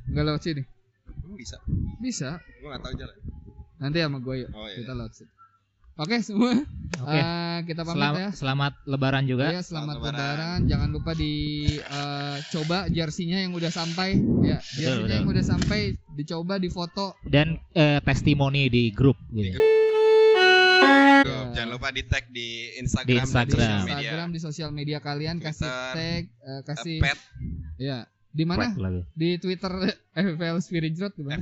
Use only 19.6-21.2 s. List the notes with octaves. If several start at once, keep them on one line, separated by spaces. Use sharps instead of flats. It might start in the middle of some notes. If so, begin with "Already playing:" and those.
Already playing: A4
A4
F#4
C#4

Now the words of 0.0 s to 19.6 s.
Enggak lewat sini. Hmm, bisa. Bisa. Gua nggak tahu jalan. Nanti sama gue yuk. Oh iya. Kita lewat sini. Oke, semua. Oke. Eh, kita pamit Selam- ya. Selamat lebaran juga. Ya, selamat Selamat lebaran. lebaran. Jangan lupa di eh, coba jersinya yang udah sampai. Ya, jersinya betul. yang udah sampai dicoba difoto. Dan eh, testimoni di grup Di gitu.